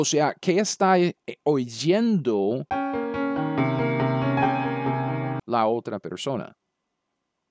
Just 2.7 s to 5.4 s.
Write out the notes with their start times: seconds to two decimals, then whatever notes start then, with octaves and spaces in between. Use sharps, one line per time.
2.71 C#4 G5
2.93 A#3
3.14 C#4
3.36 D#3
3.58 C3
3.78 A#3
4.00 C3
4.21 C#4
4.37 G#5
4.42 C3 G5
4.64 A#3
4.86 C3
5.08 D#3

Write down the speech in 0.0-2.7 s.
sea, ¿qué está eh, oyendo